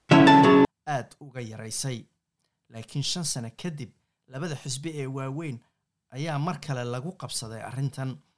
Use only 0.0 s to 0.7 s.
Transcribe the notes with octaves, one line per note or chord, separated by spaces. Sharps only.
D3 F#3 C#4 E4 E5
A5
C#3 F#3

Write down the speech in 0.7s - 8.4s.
aada uga yaraysay. Laakiin shan sano kadib labada xisbi ee waaweyn ayaa mar kale lagu qabsaday arrintan